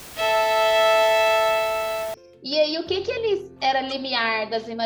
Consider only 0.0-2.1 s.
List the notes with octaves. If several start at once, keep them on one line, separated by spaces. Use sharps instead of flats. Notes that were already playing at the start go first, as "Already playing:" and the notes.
A4 E5